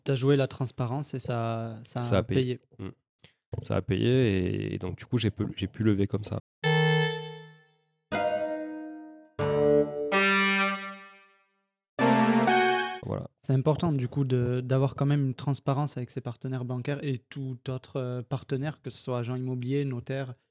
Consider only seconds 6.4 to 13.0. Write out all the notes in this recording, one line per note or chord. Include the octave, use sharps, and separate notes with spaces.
D#3 A4
D#4 B4 F5
D2 D3
G3
C3 A3 A#3 D5 A5
F#4 F#5 G#5 G6